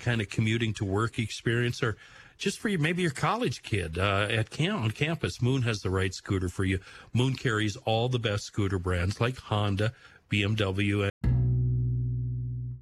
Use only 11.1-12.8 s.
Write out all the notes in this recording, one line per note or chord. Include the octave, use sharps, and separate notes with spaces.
B1 C4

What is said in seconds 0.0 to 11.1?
kind of commuting to work experience, or just for your, maybe your college kid uh, at camp on campus. Moon has the right scooter for you. Moon carries all the best scooter brands like Honda, BMW,